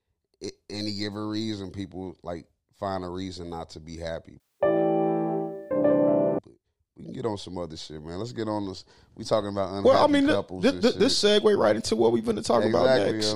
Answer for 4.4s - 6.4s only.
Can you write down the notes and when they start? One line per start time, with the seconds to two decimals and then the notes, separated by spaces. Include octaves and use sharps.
4.63 E3 A3 E4 G4 D5
5.71 D2 C3 E3 G3 D4 C5
5.84 D5
5.90 C5
6.07 E5